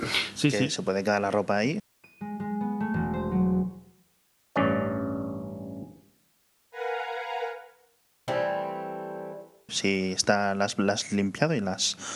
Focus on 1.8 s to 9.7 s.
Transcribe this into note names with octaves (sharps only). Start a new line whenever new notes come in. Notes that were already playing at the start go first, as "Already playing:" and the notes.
D#7
G#3
G#3
B3
A3
E1
C5
F#3
A1 G2 C#4 D5
A#4 B4 F5 F#5 G#5 A#5
E3 G3 A3 C4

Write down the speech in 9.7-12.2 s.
Si está las, las limpiado y las